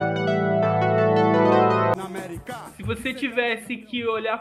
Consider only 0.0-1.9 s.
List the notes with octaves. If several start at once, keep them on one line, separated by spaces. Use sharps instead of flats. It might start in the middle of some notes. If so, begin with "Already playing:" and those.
Already playing: A2 E3 G3 F#5
F#5
E5
A2 E3 G3 A4
F#4
A4
A4
A2 E3 G3 B4
D#5
C5
D#5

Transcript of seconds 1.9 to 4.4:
na América. Se você tivesse que olhar